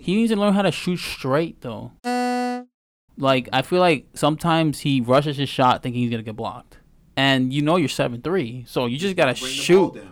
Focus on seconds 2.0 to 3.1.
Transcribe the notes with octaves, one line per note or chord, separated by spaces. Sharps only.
B3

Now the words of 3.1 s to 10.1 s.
Like I feel like sometimes he rushes his shot thinking he's gonna get blocked. And you know you're seven three, so you just gotta Bring shoot.